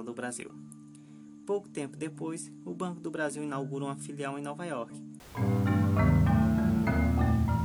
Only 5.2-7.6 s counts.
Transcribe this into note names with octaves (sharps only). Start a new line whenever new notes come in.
G2 A#2 G3 C4
E3 A3 D4 F#4
D2 C3 D#3 F#3 B3
F#2 A2 C#3 F#3 A3 D4
G2 E3 G3
D#2 A#2 D3 F3 G#3 C4
F2 C#3 F3 A3
A2 E3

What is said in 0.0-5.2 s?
do Brasil. Pouco tempo depois, o Banco do Brasil inaugurou uma filial em Nova York,